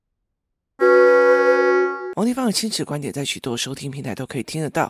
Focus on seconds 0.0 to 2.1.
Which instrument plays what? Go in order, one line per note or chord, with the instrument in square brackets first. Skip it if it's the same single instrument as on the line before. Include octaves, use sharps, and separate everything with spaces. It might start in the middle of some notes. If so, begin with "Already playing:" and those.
[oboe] C#4 [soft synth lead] F#4 [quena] B4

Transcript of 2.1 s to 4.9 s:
王丽芳的亲子观点在许多收听平台都可以听得到。